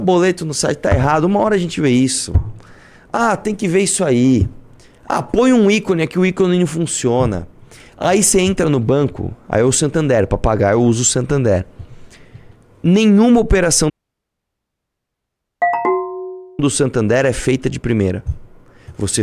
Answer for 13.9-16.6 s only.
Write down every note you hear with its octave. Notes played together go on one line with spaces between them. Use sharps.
F5
A#5
F#4